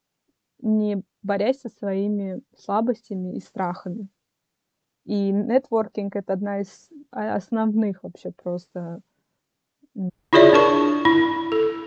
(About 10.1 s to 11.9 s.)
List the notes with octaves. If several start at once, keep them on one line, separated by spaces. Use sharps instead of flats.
E4 F4 G#4 C#5 D5 E5
D4 A#4 A5 C#6
E4
A4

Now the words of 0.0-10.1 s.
не борясь со своими слабостями и страхами. И нетворкинг— это одна из основных вообще просто